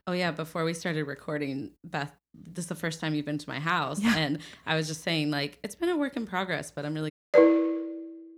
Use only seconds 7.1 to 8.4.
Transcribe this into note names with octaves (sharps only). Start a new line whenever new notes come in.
E4 A#4 B4 D5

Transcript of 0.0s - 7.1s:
Oh yeah, before we started recording, Beth, this is the first time you've been to my house, Yeah. and I was just saying like it's been a work in progress, but I'm really